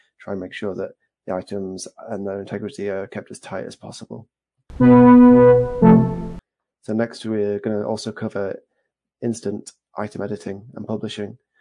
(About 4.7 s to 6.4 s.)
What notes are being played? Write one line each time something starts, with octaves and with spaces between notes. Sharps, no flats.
B2 B3 B4
B2
C3 F3 A3 A4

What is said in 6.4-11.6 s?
So next we're going to also cover instant item editing and publishing.